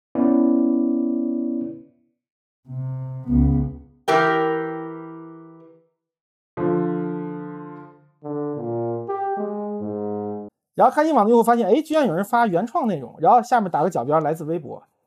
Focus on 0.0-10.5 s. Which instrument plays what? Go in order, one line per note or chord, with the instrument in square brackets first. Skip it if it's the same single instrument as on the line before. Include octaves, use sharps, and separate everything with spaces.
[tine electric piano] B3 C#4 E4 D5
[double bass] C3
C#2 B3
[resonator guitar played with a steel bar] E3 G4 A#4 G5
[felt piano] D3 F3
[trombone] D3
A#2
G4
G#3
G#2